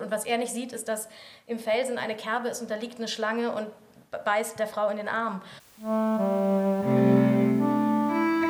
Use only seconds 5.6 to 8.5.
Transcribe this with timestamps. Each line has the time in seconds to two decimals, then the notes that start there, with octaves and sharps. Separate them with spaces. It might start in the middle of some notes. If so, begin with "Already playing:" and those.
5.80 A3
6.18 G3
6.83 C3 G3 A3
7.58 A3 D4
8.12 E4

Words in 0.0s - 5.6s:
Und was er nicht sieht, ist, dass im Felsen eine Kerbe ist und da liegt eine Schlange und beißt der Frau in den Arm.